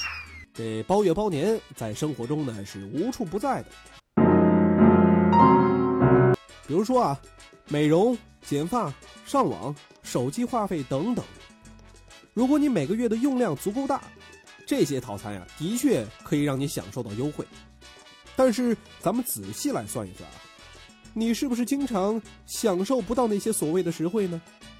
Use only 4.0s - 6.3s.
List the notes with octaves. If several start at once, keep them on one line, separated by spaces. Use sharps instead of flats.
F#2 F3 G#3 D#4
F#2 F3 G#3
A#5
C3 F#3 C#4 C6
C2 C3 F#3 C#4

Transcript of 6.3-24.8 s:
比如说啊，美容、剪发、上网、手机话费等等。如果你每个月的用量足够大，这些套餐呀，的确可以让你享受到优惠。但是咱们仔细来算一算啊，你是不是经常享受不到那些所谓的实惠呢？